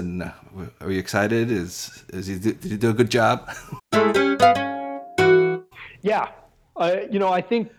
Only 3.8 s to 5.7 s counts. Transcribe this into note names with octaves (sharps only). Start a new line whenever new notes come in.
G#3 A3 E4
C#4 G4
B3 F5
C#4
E3 F#4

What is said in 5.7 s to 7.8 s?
yeah, uh, you know, I think